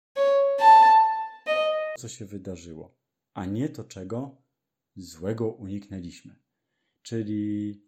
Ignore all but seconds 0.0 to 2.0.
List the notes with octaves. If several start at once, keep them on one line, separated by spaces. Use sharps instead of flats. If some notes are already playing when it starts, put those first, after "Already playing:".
C#5
A5
D#5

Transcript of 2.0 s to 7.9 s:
co się wydarzyło, a nie to, czego złego uniknęliśmy. Czyli